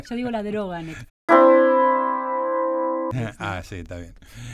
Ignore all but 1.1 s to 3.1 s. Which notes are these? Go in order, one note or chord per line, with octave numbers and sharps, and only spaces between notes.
C4 D4 E4